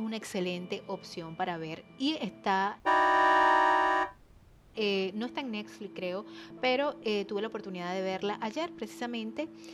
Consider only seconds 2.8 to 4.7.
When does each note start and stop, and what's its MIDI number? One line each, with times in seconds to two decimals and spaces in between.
2.86 4.03 63
2.86 4.03 64
2.86 4.03 66
2.86 4.03 74
2.86 4.03 79
2.86 4.03 82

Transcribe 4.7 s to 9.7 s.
eh, no está en Netflix creo, pero eh, tuve la oportunidad de verla ayer precisamente